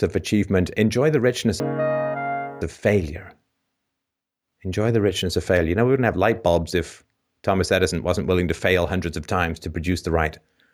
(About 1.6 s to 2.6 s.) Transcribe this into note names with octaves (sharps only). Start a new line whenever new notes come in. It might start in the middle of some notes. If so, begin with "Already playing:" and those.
Already playing: C#3 A#3 D#4 G#4
D#5
F5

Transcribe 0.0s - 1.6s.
of achievement. Enjoy the richness